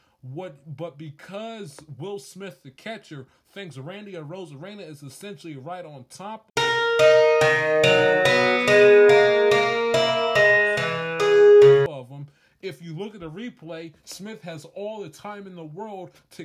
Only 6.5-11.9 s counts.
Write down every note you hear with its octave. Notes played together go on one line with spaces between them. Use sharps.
A#4
D#4
D#3
F#3
B3
G#3
A#3
A#3
E4
G#3
E3
G#4
C#3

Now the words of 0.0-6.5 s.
What, but because Will Smith, the catcher, thinks Randy Arozarena is essentially right on top